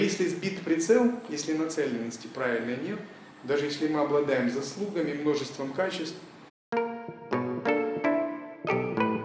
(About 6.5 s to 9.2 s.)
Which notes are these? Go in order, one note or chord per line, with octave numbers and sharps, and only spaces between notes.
A#3 A#4
G#2 B2 C#5
A#3 D4 A4
D4 E4 C5 E5
B1 G4 A4 D#5
A2 B4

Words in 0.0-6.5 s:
если сбит прицел, если нацеленности правильной нет, даже если мы обладаем заслугами, множеством качеств,